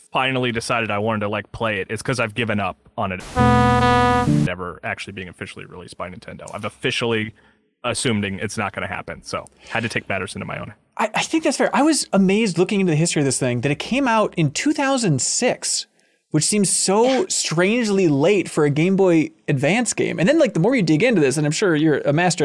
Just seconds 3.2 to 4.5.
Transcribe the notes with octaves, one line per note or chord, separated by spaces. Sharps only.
E2 B2 A3 B3 C4
B3
D3 F3 A3 D4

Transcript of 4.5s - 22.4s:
ever actually being officially released by Nintendo. I've officially assuming it's not going to happen, so had to take matters into my own. I, I think that's fair. I was amazed looking into the history of this thing that it came out in 2006, which seems so strangely late for a Game Boy Advance game. And then, like, the more you dig into this, and I'm sure you're a master